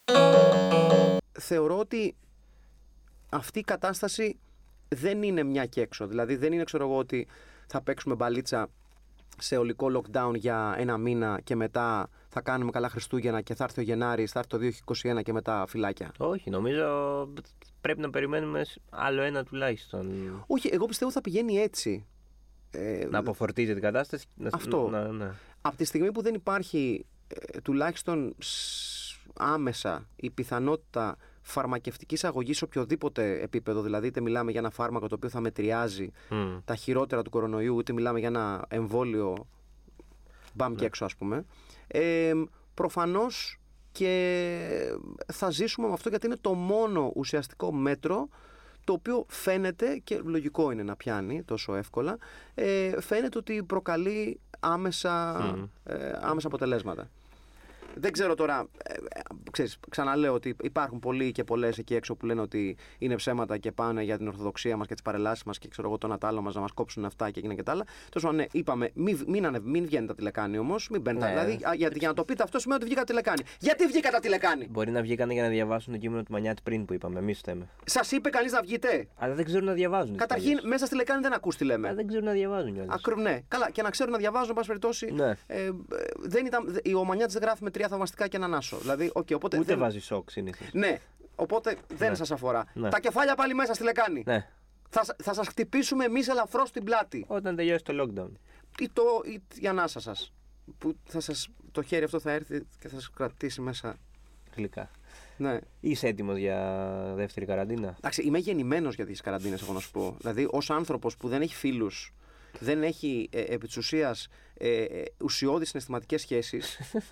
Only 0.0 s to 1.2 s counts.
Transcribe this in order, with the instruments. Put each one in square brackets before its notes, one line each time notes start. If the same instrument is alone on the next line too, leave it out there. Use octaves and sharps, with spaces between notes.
[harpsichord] B3
E3 C#4
F#2
F#2
E3
F#2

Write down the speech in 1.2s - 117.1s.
θεωρώ ότι αυτή η κατάσταση δεν είναι μια και έξω. Δηλαδή δεν είναι ξέρω εγώ ότι θα παίξουμε μπαλίτσα σε ολικό lockdown για ένα μήνα και μετά θα κάνουμε καλά Χριστούγεννα και θα έρθει ο Γενάρης, θα έρθει το 2021 και μετά φυλάκια. Όχι, νομίζω πρέπει να περιμένουμε σ- άλλο ένα τουλάχιστον. Όχι, εγώ πιστεύω θα πηγαίνει έτσι. Ε, Να αποφορτίζει την κατάσταση. Να... Αυτό. Να, ναι. Από τη στιγμή που δεν υπάρχει ε, τουλάχιστον σ- άμεσα η πιθανότητα φαρμακευτικής αγωγής σε οποιοδήποτε επίπεδο, δηλαδή είτε μιλάμε για ένα φάρμακο το οποίο θα μετριάζει Μμ. τα χειρότερα του κορονοϊού, είτε μιλάμε για ένα εμβόλιο μπαμ Ναι. και έξω ας πούμε, ε, προφανώς και θα ζήσουμε με αυτό γιατί είναι το μόνο ουσιαστικό μέτρο το οποίο φαίνεται και λογικό είναι να πιάνει τόσο εύκολα ε, φαίνεται ότι προκαλεί άμεσα, Μμμ. ε, άμεσα αποτελέσματα. Δεν ξέρω τώρα, ε, ε, ξέρεις, ξαναλέω ότι υπάρχουν πολλοί και πολλές εκεί έξω που λένε ότι είναι ψέματα και πάνε για την Ορθοδοξία μας και τις παρελάσεις μας και ξέρω εγώ το Νατάλο μας να μας κόψουν αυτά και εκείνα και τα άλλα. Τόσο ναι, είπαμε, μην, μην, ανε- μην βγαίνει τα τηλεκάνη όμως, μην μπαίνετε. Ναι. Δηλαδή, α, γιατί, για να το πείτε αυτό σημαίνει ότι βγήκα τηλεκάνη. Γιατί βγήκα τα τηλεκάνη! Μπορεί να βγήκανε για να διαβάσουν το κείμενο του Μανιάτη πριν που είπαμε. Εμείς θέμε. Σας είπε κανείς να βγείτε; Αλλά δεν ξέρουν να διαβάζουν. Καταρχήν, κιόλας. μέσα στη λεκάνη δεν ακούς τι λέμε. Αλλά δεν ξέρουν να διαβάζουν κιόλας. Ακρου, ναι. Καλά, και να ξέρουν να διαβάζουν, εν πάση περιπτώσει. Ναι. Ε, ε, δεν ήταν, δε- η Ομανιά δεν γράφει με τρία θαυμαστικά και έναν άσο. Δηλαδή, οκ, οπότε. Ούτε δεν- βάζει σοκ συνήθως. Ναι, οπότε δεν Ναι. σας αφορά. Ναι. Τα κεφάλια πάλι μέσα στη λεκάνη. Ναι. Θα, σ- θα σας χτυπήσουμε εμείς ελαφρώς στην πλάτη. Όταν τελειώσει το lockdown. Ή, το, ή η ανάσα σας. Που θα σας, το χέρι αυτό θα έρθει και θα σας κρατήσει μέσα. Γλυκά. Ναι. Είσαι έτοιμος για δεύτερη καραντίνα; Εντάξει, είμαι γεννημένος για τις καραντίνες, εγώ να σου πω. Δηλαδή, ως άνθρωπος που δεν έχει φίλους, δεν έχει ε, επί της ουσίας ε, ε, ουσιώδεις συναισθηματικές σχέσεις,